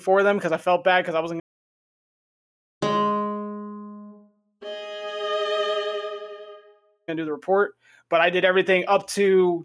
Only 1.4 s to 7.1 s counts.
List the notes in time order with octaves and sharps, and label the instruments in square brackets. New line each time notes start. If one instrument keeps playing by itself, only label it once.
[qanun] G#3
[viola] G#4 D#5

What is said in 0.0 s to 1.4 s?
for them because I felt bad because I wasn't